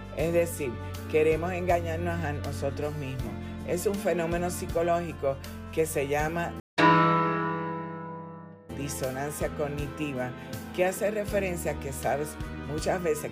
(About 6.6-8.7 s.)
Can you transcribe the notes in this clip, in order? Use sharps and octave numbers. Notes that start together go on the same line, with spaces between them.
G2 E3 G#3 D#4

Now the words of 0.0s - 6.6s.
es decir, queremos engañarnos a nosotros mismos. Es un fenómeno psicológico que se llama